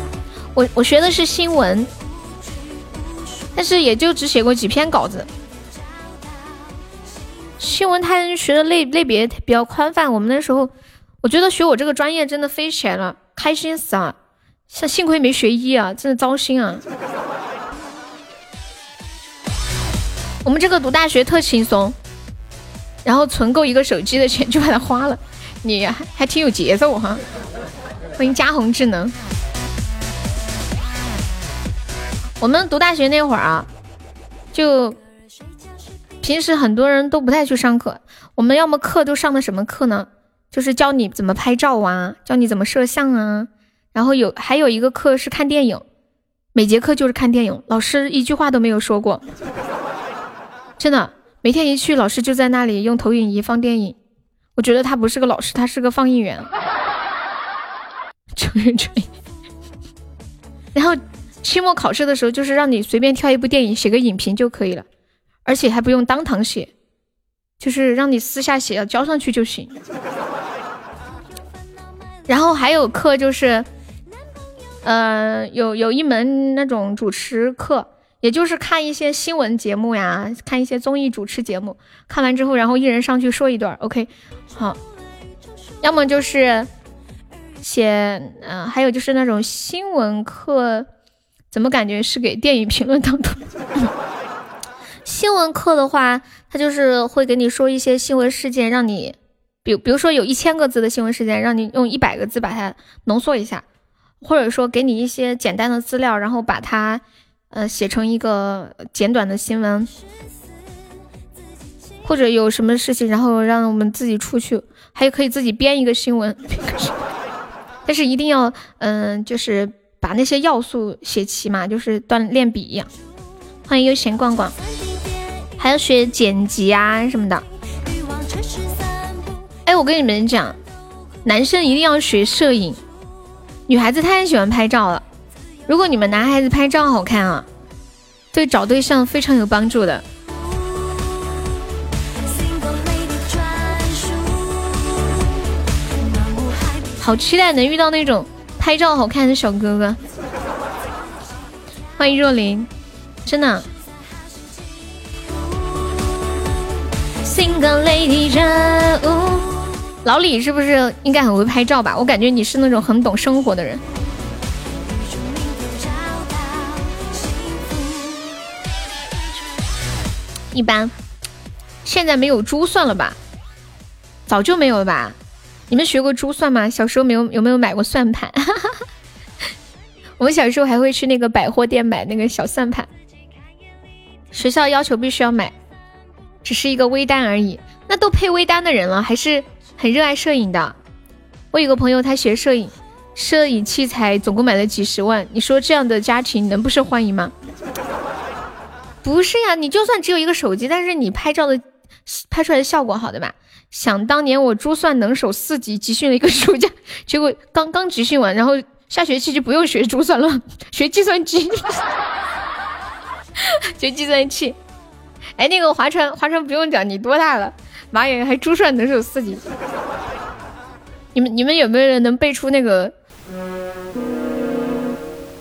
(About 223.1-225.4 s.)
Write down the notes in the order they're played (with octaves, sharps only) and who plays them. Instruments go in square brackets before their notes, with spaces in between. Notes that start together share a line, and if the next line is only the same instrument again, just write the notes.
[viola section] F#3
[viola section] D#3 F3 C#4 [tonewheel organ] B3